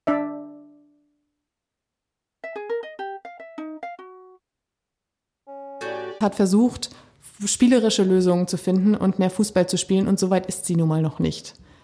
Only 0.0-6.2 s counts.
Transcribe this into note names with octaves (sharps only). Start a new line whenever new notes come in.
D4 D5 E5
E5
G#4
A#4
D#5
G4
F5
E5
D#4
F5
F#4
C#4
A2 F#4 G4 D5 G5 G#5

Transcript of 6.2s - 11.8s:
hat versucht, spielerische Lösungen zu finden und mehr Fußball zu spielen. Und soweit ist sie nun mal noch nicht.